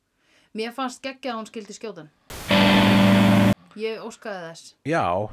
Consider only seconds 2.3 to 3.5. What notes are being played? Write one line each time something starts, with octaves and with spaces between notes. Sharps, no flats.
A2 G3 B3 D4 D5